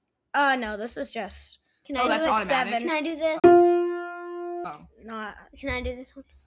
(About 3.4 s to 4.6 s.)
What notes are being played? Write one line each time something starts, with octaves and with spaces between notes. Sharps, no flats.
F4